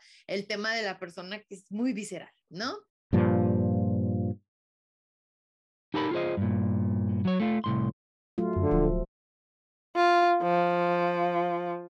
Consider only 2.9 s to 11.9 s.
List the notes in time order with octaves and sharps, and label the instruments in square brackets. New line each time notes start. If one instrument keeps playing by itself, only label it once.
[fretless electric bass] G2 A#2 F3
[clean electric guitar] D#4 G4 A4 A#4 A5 B5
F4 G#4 C5 D#5
G2 A#2
F#3 C#5
A3 F4
C2 A2 C6
[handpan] F#3 A3 F4
[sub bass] F#2 [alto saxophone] D3
[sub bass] D1 [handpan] F3
[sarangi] F4
F3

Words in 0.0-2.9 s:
el tema de la persona que es muy visceral, ¿no?